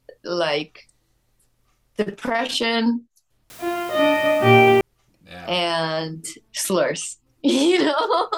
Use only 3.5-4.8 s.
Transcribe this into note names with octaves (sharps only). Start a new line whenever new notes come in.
F4
D4 D#5
A#2 G4